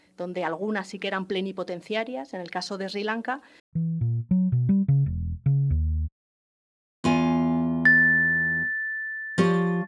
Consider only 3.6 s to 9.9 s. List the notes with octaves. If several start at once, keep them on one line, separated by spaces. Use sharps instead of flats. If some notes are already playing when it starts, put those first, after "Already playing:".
E3
A#2
F#3
B2
G3
C#3
E1
C#3
D#2
E2 F4 G#5
A6
F3 G4 C#5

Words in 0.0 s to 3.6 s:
donde algunas sí que eran plenipotenciarias, en el caso de Sri Lanka,